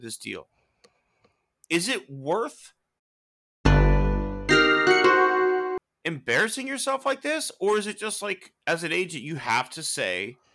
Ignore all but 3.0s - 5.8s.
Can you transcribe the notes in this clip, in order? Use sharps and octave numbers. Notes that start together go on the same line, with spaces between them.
G1 D4 B4 D5
D#4 G4 A#4 F6 A#6 C7
F#4 F#6 C#7
F#4 C5